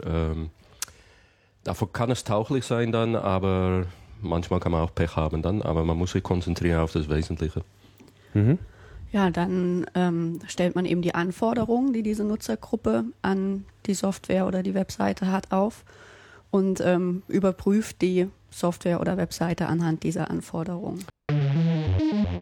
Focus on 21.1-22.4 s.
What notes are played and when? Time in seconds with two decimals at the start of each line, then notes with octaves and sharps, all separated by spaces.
21.29 D3
21.41 C#3
21.55 E3
21.75 D#3
21.87 F#2
21.99 D#4
22.12 G#3
22.24 F2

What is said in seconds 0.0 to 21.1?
Ähm, dafür kann es tauglich sein dann, aber manchmal kann man auch Pech haben dann, aber man muss sich konzentrieren auf das Wesentliche. Mhm. Ja, dann ähm, stellt man eben die Anforderungen, die diese Nutzergruppe an die Software oder die Webseite hat, auf und ähm, überprüft die Software oder Webseite anhand dieser Anforderungen.